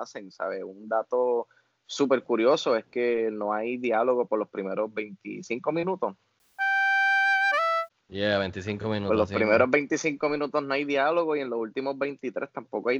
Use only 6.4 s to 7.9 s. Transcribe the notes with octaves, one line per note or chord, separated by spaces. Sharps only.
G5
D5
E5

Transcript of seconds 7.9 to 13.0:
Yeah, 25 minutos. Por los primeros 25 minutos no hay diálogo y en los últimos 23 tampoco hay